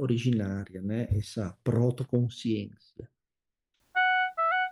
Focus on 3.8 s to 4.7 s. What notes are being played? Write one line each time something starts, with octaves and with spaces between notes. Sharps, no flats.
F#5
E5
F#5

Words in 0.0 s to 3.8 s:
originária, né? essa protoconsciência.